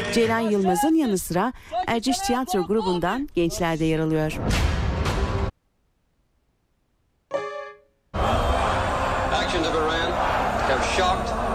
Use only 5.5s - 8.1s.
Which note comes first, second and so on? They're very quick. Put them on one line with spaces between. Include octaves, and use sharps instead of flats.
C#5 D5 G#4